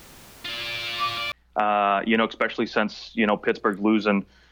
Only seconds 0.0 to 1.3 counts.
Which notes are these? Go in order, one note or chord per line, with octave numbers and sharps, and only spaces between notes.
F4 D5
D6
D5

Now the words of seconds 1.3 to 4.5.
Uh, you know, especially since you know Pittsburgh's losing.